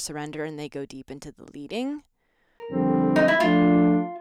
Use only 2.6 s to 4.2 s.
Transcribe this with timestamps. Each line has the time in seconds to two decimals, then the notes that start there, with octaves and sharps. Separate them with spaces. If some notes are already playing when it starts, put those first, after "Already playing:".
Already playing: A#4
2.69 F2 D3 G3 C4
3.16 D#4
3.28 E4
3.40 F3 A3 D4 F4